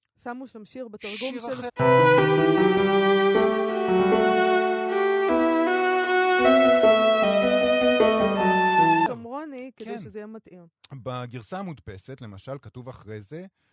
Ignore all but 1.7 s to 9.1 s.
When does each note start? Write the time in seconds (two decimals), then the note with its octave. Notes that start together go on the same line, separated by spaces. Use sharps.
1.79 C3 B4
1.98 D#3
2.18 D#3 G4
2.37 E3
2.57 F#3
2.77 G3
3.35 A3
3.73 F#4
3.88 F#3
3.99 G3
4.12 A3
4.90 G4
5.29 B3 E4
5.67 F#4
6.06 F#4
6.38 B3
6.44 C4 E5
6.65 B3
6.83 A3 E5
7.22 G3 D#5
7.42 B3
7.61 B3
7.81 B3
8.00 A3
8.20 G3
8.39 F#3 A5
8.78 E3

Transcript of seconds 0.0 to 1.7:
שמו שם שיר בתרגום שיר של אחר.